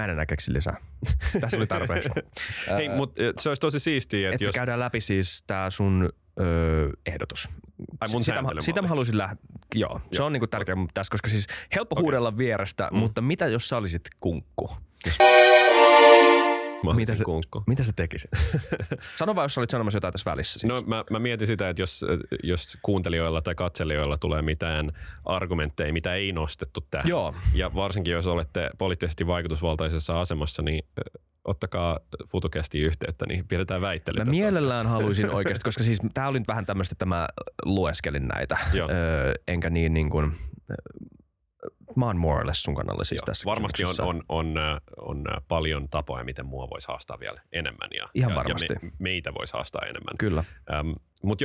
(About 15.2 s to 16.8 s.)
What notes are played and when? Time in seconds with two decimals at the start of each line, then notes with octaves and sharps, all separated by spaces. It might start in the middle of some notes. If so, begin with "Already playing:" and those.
Already playing: F#4 B4 D#5 G5
15.68 D4 F4 A#4 D5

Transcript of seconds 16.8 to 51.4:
mä Mitä kunkku. mitä sä tekisit? Sano vaan, jos sä olit sanomassa jotain tässä välissä. Siis. No mä, mä mietin sitä, että jos, jos kuuntelijoilla tai katselijoilla tulee mitään argumentteja, mitä ei nostettu tähän. Joo. Ja varsinkin jos olette poliittisesti vaikutusvaltaisessa asemassa, niin ottakaa FutuCastiin yhteyttä, niin pidetään väittely Mä tästä mielellään haluaisin oikeasti, koska siis tää oli nyt vähän tämmöistä, että mä lueskelin näitä, Joo. öö, enkä niin niin kuin, mä oon more or less sun kannalla siis Joo, tässä Varmasti on, on, on, ö, on ö, paljon tapoja, miten mua voisi haastaa vielä enemmän. Ja, Ihan ja, varmasti. Ja me, meitä voisi haastaa enemmän. Kyllä. Ähm, Mutta